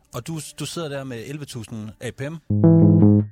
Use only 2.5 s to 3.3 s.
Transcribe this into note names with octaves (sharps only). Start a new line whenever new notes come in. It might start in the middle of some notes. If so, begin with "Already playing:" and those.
Already playing: G#2
E3
G#2
G#2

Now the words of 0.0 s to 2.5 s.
Og du, du sidder der med 11.000 APM,